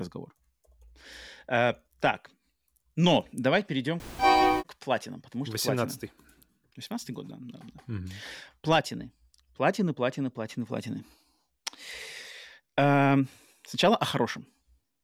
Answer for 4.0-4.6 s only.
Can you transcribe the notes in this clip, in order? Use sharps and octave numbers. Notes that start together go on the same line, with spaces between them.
B3 D#4 F#4 G5